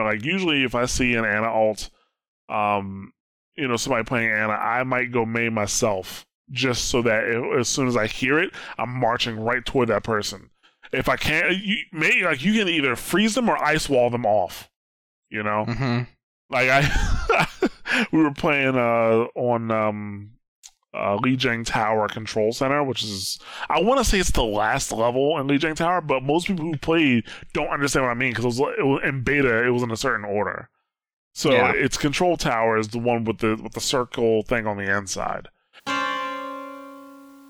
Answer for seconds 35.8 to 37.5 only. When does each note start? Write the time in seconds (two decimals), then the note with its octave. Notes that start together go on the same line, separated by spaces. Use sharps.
35.87 C#4 C5 D5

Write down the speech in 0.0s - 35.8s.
it. Like usually, if I see an Ana alt, um, you know, somebody playing Ana, I might go Mei myself, just so that it, as soon as I hear it, I'm marching right toward that person. If I can't, you, Mei like you can either freeze them or ice wall them off. You know, hmm like I, we were playing uh on um uh Lijiang Tower Control Center, which is I want to say it's the last level in Lijiang Tower, but most people who play don't understand what I mean because it was, it was in beta. It was in a certain order, so Yeah. its control tower is the one with the with the circle thing on the inside.